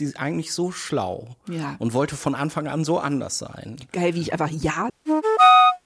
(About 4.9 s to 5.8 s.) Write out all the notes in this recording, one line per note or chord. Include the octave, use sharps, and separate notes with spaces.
D#4
A4
F#5 D#6